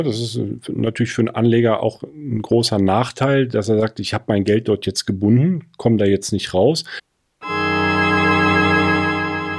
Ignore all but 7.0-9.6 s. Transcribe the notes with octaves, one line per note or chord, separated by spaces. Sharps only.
F#2 D#3 G#4 C6 E6 G#6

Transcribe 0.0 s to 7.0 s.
Das ist äh, natürlich für einen Anleger auch ein großer Nachteil, dass er sagt, ich habe mein Geld dort jetzt gebunden, komme da jetzt nicht raus.